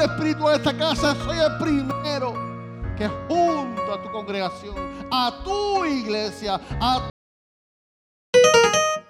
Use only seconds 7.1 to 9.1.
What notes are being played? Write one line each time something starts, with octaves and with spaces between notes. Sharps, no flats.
B4
D#5
A#4
G#4
D#5